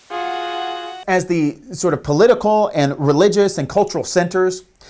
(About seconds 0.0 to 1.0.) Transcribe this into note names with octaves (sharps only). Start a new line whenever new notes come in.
F4 F#4 G#4 F#5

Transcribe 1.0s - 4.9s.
as the sort of political and religious and cultural centers